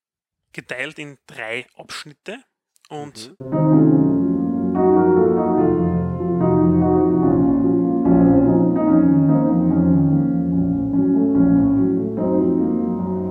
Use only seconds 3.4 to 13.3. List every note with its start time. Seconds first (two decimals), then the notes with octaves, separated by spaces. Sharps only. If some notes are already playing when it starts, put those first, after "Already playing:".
Already playing: C3
3.52 D#3 C4 D#4
3.72 A3 C#4 F4
3.93 F#2
4.14 F3
4.34 A#3
4.54 F#2
4.75 F#2 D#4 F#4
4.96 F3 F#4 A#4
5.16 A#3 F4 A4
5.37 F#2 D#4 F#4
5.47 F#4
5.57 F1 F4 A4
5.79 F2
5.99 C3
6.20 F3
6.40 F1 D#4 F#4
6.61 F2
6.81 C3 D#4 F#4
7.02 F3
7.22 A#1 C#4 F4
7.43 A#2
7.64 F3
7.85 A#3
8.05 A#1 C#4 F4
8.19 C4
8.26 A#2
8.32 C#4
8.46 F3 C4 D#4
8.68 A#3
8.76 D#4
8.87 F2 C#4
9.08 D#3
9.28 A#3 C4 D#4
9.50 F2
9.70 F2 C#4
9.90 D#3
10.12 A#3
10.31 F2
10.52 A#1 C#4
10.73 A2
10.93 F#3 C#4
11.14 A3
11.35 A#1 C#4
11.56 A2
11.76 F#3
11.97 A3
12.17 F#2 C4 D#4
12.38 F3
12.59 A#3
12.79 F#2
12.99 F#2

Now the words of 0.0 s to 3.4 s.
geteilt in drei Abschnitte. Und Mhm.